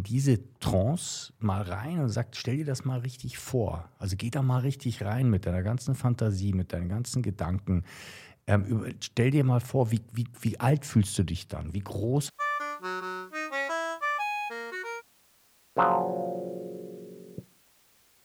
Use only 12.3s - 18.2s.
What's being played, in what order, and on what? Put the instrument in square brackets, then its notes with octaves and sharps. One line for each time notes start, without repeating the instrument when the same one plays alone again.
[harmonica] D5
D4
F#3
F#3
D#4
C#4
E4
D5
G#5
A#3
F#4
A#4
[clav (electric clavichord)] A#2 C#3 F3 F#3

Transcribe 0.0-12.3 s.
diese Trance mal rein und sagt, stell dir das mal richtig vor. Also geh da mal richtig rein mit deiner ganzen Fantasie, mit deinen ganzen Gedanken. Ähm, stell dir mal vor, wie, wie, wie alt fühlst du dich dann? Wie groß